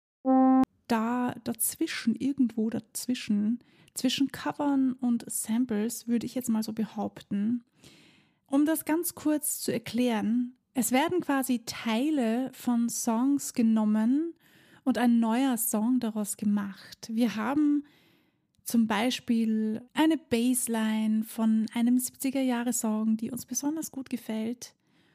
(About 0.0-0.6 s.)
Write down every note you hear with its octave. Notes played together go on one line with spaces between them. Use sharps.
C4